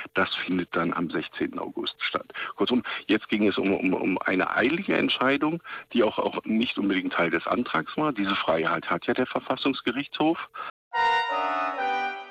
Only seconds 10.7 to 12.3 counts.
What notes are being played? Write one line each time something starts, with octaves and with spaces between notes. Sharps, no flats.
A#4 B4 F5 F#5 A#5
C#4 D4 C#5 E5 F#5 D#6
B3 G4 B4 G5